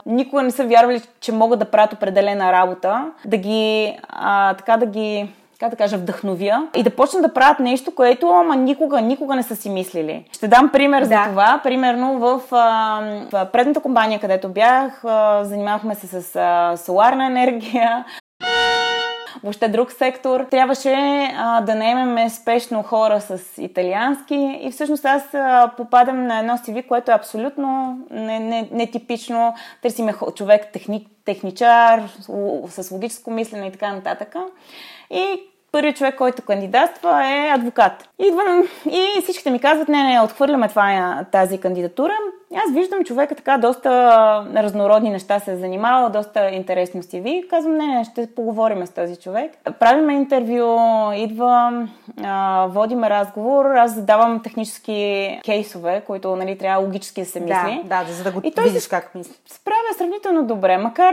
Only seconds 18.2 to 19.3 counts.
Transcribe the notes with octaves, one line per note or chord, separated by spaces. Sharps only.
A#4 F#5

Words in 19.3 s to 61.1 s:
въобще друг сектор. Трябваше а, да наемеме спешно хора с италиански и всъщност аз а, попадам на едно CV, което е абсолютно нетипично. Не, не Търсиме човек техник, техничар, с логическо мислене и така нататък. И първият човек, който кандидатства е адвокат. Идвам и всичките ми казват, не, не, отхвърляме това, тази кандидатура. аз виждам човека така доста разнородни неща се е занимавал, доста интересно си ви. Казвам, не, не, ще поговорим с този човек. Правиме интервю, идва, а, водиме разговор, аз задавам технически кейсове, които нали, трябва логически да се мисли. Да, да, за да го и видиш се как мисли. Справя сравнително добре, макар